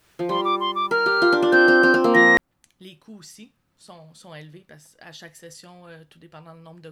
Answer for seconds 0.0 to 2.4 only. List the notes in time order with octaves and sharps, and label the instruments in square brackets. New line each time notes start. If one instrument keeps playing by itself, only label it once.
[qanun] F3
[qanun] G3 [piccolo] C6
[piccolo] D6
C6
D6
[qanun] A#4 [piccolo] F6
[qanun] G4
F4
D4
D4
[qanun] C4 [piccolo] G6
[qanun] C4
C4
C4
A#3
[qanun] F3 [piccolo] A#6